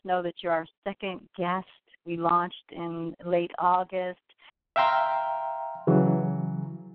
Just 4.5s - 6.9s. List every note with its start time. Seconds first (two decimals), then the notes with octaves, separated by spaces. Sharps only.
4.76 E5 F5 G5 A#5 C6
5.87 C#3 E3 F#3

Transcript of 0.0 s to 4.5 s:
know that you're our second guest. We launched in late August,